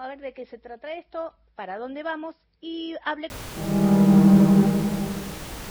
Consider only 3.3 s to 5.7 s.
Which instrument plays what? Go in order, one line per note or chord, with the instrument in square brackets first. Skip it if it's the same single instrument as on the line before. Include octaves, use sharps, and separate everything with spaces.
[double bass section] D#3 E3 G3 G#3